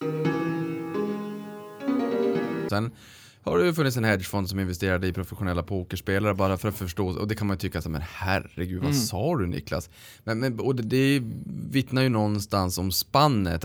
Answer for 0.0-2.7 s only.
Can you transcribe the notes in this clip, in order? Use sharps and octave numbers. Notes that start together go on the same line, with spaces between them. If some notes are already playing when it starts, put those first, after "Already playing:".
D#3
E3
G#3
C#4
B3
A#3
G3
G3
E3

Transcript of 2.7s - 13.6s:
sen har det funnits en hedgefond som investerade i professionella pokerspelare bara för att förstå och det kan man ju tycka som men herregud vad sa du Niklas? Men, men, och det, det vittnar ju någonstans om spannet